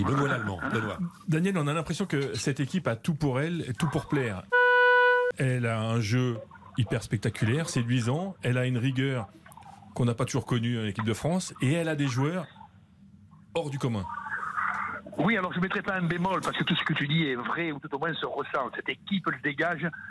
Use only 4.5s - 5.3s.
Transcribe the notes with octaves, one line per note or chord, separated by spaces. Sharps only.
B4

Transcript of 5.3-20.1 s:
Elle a un jeu hyper spectaculaire, séduisant. Elle a une rigueur qu'on n'a pas toujours connue en équipe de France. Et elle a des joueurs hors du commun. Oui, alors je ne mettrai pas un bémol parce que tout ce que tu dis est vrai ou tout au moins se ressent. Cette équipe elle dégage